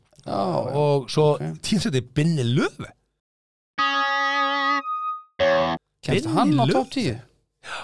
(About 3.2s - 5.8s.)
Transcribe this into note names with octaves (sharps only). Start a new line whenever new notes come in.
C#4 D#6
E2 C#5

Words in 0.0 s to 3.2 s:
Já, og svo ok. okay. tíðsætti Binni Löfe